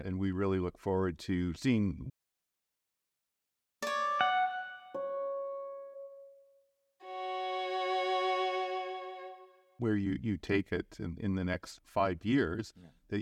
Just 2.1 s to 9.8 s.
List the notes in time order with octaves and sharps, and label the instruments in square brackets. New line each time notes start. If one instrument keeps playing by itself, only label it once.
[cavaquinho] C#5 D5
[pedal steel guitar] F#5
[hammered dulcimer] C#5
[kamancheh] F#4 C#5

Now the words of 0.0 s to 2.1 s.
and we really look forward to seeing